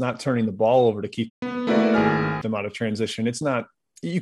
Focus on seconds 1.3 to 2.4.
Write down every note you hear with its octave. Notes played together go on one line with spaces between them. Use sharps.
B3
A3 A#3 E4 F#4 B4 D5
G#1 G#4 G#5 F6